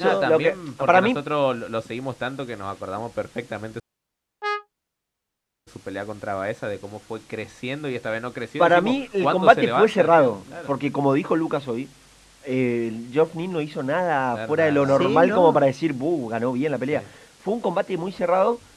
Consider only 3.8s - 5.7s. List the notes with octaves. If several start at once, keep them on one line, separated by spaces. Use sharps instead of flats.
G#4